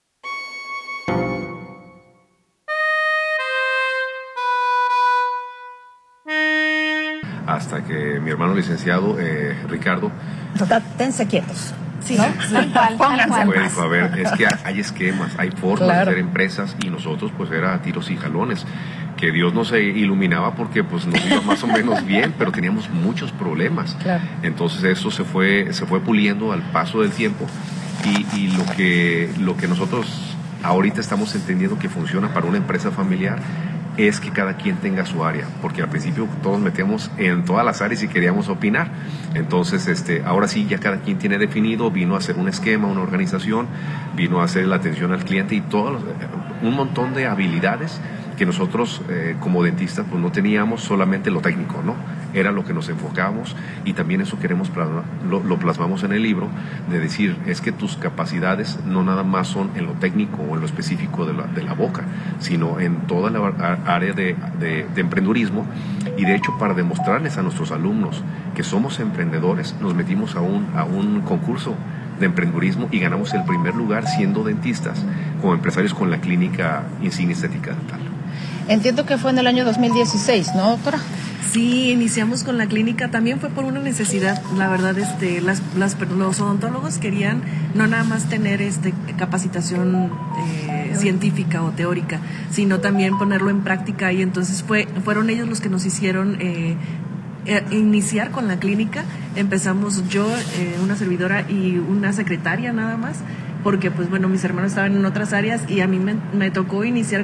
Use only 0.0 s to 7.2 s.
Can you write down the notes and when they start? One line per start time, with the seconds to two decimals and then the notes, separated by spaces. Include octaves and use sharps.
0.24 C#6
1.08 B1 G2 F3
2.69 D#5
3.39 C5
4.36 B4
4.89 B4
6.28 D#4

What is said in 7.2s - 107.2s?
hasta que mi hermano licenciado, eh, Ricardo... Tense quietos. Sí, ¿no? tal cual, a ver, es que hay esquemas, hay formas de hacer empresas y nosotros pues era tiros y jalones. Que Dios nos iluminaba porque pues nos iba más o menos bien, pero teníamos muchos problemas. Entonces eso se fue, se fue puliendo al paso del tiempo. Y, y, lo, que, lo que nosotros ahorita estamos entendiendo que funciona para una empresa familiar es que cada quien tenga su área, porque al principio todos metíamos en todas las áreas y queríamos opinar. Entonces, este, ahora sí ya cada quien tiene definido, vino a hacer un esquema, una organización, vino a hacer la atención al cliente y todo, un montón de habilidades que nosotros eh, como dentistas pues no teníamos solamente lo técnico, ¿no? Era lo que nos enfocábamos y también eso queremos plasmar, lo, plasmamos en el libro, de decir, es que tus capacidades no nada más son en lo técnico o en lo específico de la, de la boca, sino en toda la área de, de, de emprendurismo y de hecho para demostrarles a nuestros alumnos que somos emprendedores, nos metimos a un, a un concurso de emprendurismo y ganamos el primer lugar siendo dentistas como empresarios con la clínica Insignia Estética Dental. Entiendo que fue en el año 2016, ¿no, doctora? Sí, iniciamos con la clínica, también fue por una necesidad, la verdad, este, las, las, los odontólogos querían no nada más tener este, capacitación eh, científica o teórica, sino también ponerlo en práctica y entonces fue, fueron ellos los que nos hicieron eh, eh, iniciar con la clínica. Empezamos yo, una servidora y una secretaria nada más porque pues bueno, mis hermanos estaban en otras áreas y a mí me, tocó iniciar